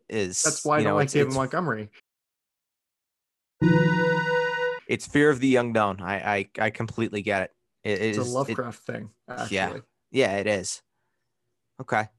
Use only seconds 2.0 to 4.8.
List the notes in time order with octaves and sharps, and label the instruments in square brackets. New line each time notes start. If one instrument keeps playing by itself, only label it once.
[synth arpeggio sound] D#3 F3 [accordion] B4 A#5